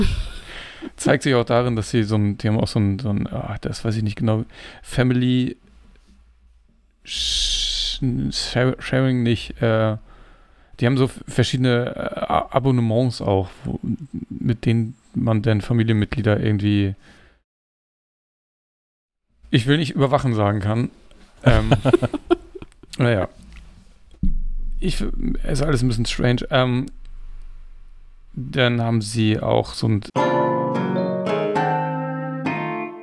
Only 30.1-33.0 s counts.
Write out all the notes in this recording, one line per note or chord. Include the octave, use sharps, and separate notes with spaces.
C2 A#2 C#3 E3 D4 F4 C5 B5
F#3 A#3
C#5 D#5
D#3 G#3 A3
D#3 C4 D4 F#5 G5
A3 D#4 F4